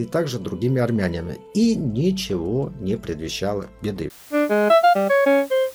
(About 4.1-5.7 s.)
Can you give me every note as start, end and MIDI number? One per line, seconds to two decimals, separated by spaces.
4.33 4.44 62
4.50 4.68 56
4.70 4.78 76
4.84 4.93 77
4.95 5.10 55
5.10 5.24 73
5.26 5.41 61
5.51 5.65 72